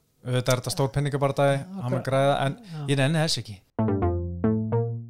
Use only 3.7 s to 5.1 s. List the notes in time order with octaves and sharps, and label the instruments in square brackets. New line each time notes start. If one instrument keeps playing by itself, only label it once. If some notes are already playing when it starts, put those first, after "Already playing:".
[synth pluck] A2 A3
G2 G3
F2 F3
A2 A3
A#2 A#3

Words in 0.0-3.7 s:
auðvitað er þetta stór græða, en ég nenni þess ekki.